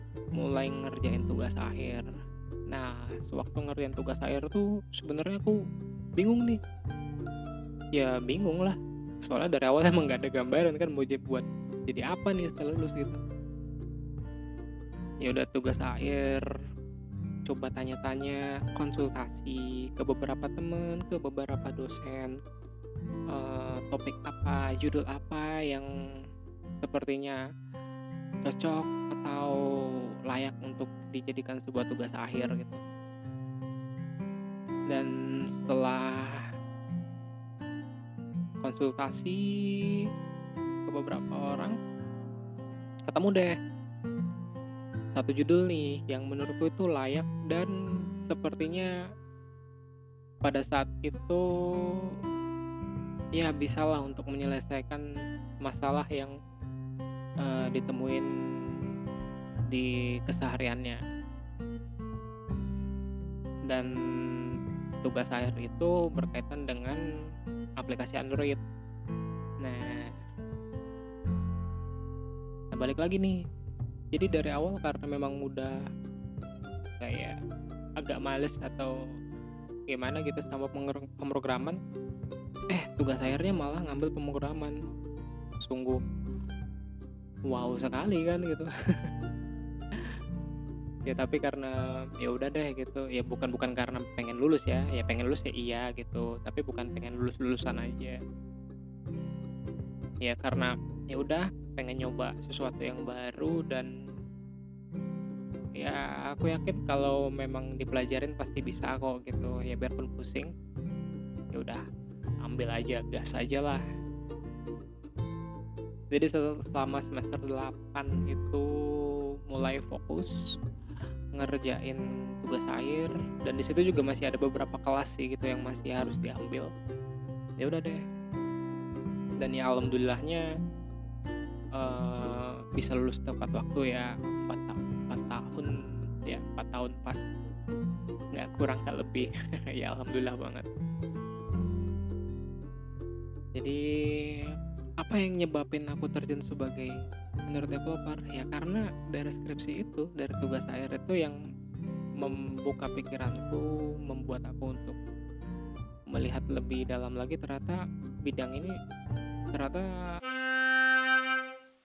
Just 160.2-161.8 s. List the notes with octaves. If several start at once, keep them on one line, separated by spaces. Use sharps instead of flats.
C4